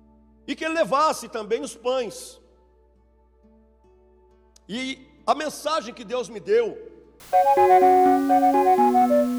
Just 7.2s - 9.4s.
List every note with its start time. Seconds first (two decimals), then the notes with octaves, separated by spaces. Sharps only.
7.33 C#5 F#5
7.45 G#5
7.57 F#4 G#5
7.69 F#5
7.81 C#4 F#5
8.06 C#4
8.29 C#5 F#5
8.42 F#5
8.53 F#4 G#5
8.65 F#5
8.78 B3 G#5
8.93 F#5
9.01 B3
9.10 D5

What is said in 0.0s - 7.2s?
e que ele levasse também os pães. E a mensagem que Deus me deu,